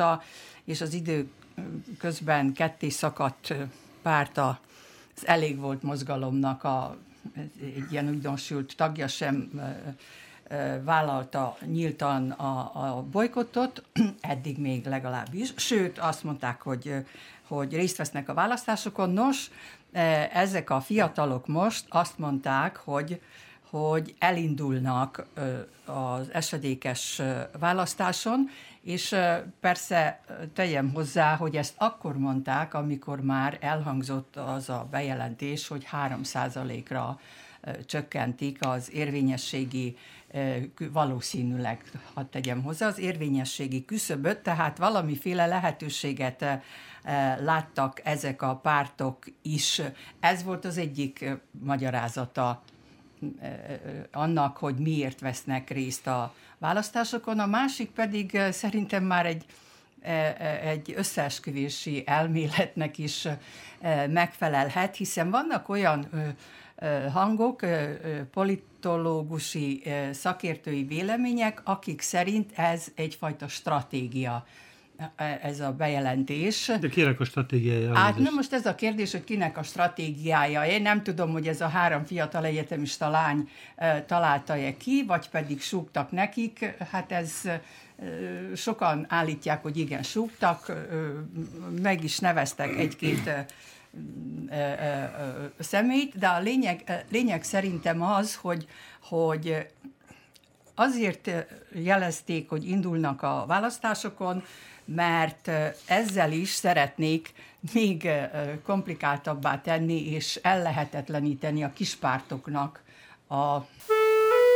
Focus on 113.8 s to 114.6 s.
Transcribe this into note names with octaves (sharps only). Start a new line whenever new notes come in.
A4
B4